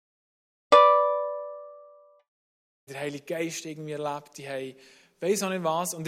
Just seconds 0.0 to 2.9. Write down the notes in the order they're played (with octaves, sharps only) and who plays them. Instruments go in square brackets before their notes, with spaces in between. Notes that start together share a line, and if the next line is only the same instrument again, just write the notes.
[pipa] B4 D5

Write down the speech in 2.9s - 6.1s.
den Heiligen Geist irgendwie erlebt. Die haben, weiss auch nicht was. Und